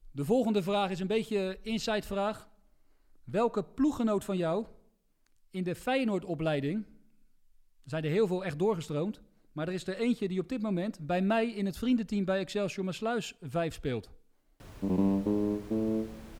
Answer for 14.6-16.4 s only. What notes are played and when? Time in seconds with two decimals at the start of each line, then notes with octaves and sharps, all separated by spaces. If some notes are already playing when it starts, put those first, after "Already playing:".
14.82 G2
14.89 F#2
14.98 G2
15.26 G#2
15.70 A2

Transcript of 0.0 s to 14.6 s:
De volgende vraag is een beetje inside vraag. Welke ploeggenoot van jou in de Feyenoord-opleiding, er zijn er heel veel echt doorgestroomd, maar er is er eentje die op dit moment bij mij in het vriendenteam bij Excelsior Maasluis 5 speelt.